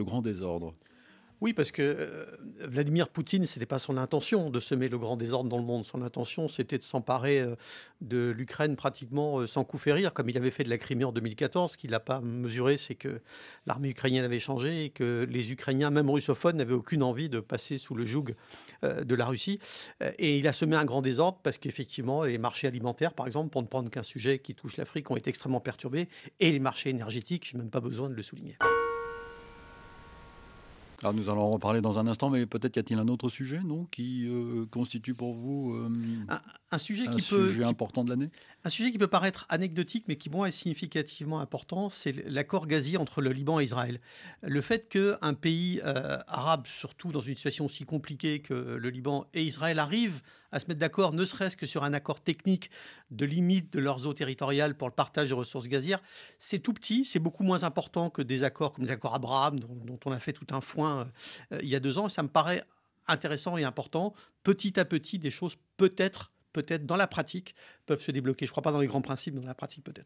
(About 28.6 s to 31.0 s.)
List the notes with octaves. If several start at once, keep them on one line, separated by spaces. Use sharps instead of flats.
A#4 C#6 F#6